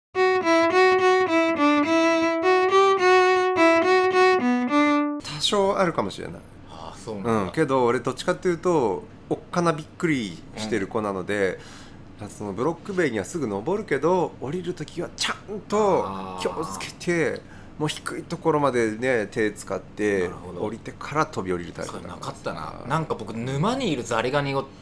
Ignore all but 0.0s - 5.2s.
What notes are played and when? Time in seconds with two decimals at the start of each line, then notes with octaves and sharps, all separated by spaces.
0.16 F#4
0.44 E4
0.73 F#4
1.01 F#4
1.29 E4
1.58 D4
1.86 E4
2.43 F#4
2.71 G4
3.00 F#4
3.57 E4
3.85 F#4
4.14 F#4
4.42 B3
4.70 D4